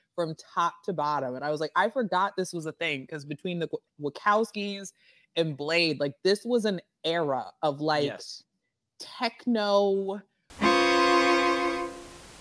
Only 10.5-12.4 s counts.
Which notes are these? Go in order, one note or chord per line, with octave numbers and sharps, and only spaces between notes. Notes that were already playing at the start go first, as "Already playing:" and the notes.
C#4 F4 B4 C5 C#6 D#6